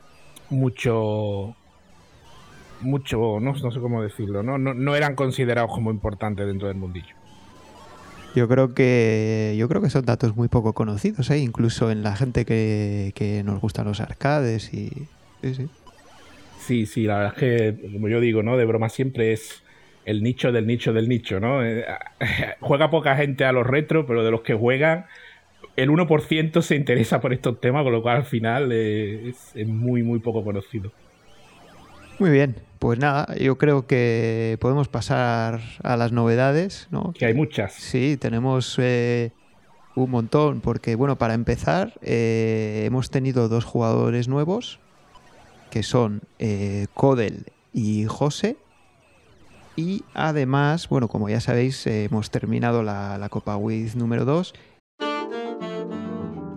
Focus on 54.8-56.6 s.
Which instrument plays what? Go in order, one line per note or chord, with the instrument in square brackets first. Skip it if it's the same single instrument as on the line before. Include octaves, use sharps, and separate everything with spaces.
[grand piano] A3 [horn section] D4
[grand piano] E4 G4
[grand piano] A3 [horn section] A#3
[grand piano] D4 F4 A4
[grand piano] F3 [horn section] A3
[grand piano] A#3 D4 A4
[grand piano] G2 [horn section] A3
[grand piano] F3 A#3
E2
D3 G3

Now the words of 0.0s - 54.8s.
mucho mucho, no, sé cómo decirlo, ¿no? ¿no? eran considerados como importantes dentro del mundillo. Yo creo que yo creo que son datos muy poco conocidos, ¿eh? incluso en la gente que, nos gustan los arcades y sí, sí. Sí, sí, la verdad es que, como yo digo, ¿no? De broma siempre es el nicho del nicho del nicho, ¿no? Eh, juega poca gente a los retro, pero de los que juegan, el 1% se interesa por estos temas, con lo cual al final es muy, muy poco conocido. Muy bien, pues nada, yo creo que podemos pasar a las novedades, ¿no? Que hay muchas. Sí, tenemos eh, un montón, porque bueno, para empezar, eh, hemos tenido dos jugadores nuevos, que son eh, Codel y José. Y además, bueno, como ya sabéis, hemos terminado la, la Copa Wiz número 2